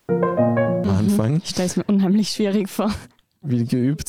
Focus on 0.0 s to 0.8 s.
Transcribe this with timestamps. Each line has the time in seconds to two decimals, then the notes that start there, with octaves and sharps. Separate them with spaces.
0.09 F3 A#4
0.23 C5
0.37 A#2 D#5
0.57 C#5
0.67 F3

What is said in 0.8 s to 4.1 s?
mhm. Anfang. Ich stelle es mir unheimlich schwierig vor will geübt